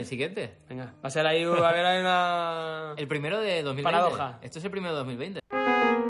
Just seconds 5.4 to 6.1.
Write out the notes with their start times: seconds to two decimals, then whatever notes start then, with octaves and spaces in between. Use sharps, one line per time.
5.52 C4 G#4
5.66 B3
5.81 A#3